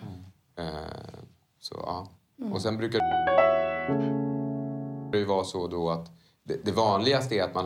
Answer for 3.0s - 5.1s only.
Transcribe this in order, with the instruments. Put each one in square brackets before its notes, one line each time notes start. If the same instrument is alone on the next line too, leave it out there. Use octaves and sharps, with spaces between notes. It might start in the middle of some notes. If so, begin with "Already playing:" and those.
Already playing: [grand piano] E2 E3 F#5
F#5
C#5
E5
C#3 A3 C#4